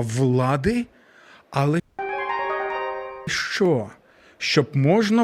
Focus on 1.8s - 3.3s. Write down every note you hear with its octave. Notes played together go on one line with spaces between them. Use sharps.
G4 G5
C#5 G#5
C6
C#5 A#5
C#5
G4
D#5
G4 G5
A#5
C5